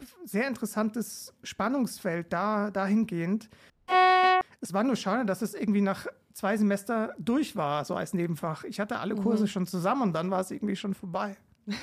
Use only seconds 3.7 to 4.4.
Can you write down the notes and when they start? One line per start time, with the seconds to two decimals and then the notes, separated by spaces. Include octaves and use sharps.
3.91 F#4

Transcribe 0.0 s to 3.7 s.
sehr interessantes Spannungsfeld da, dahingehend.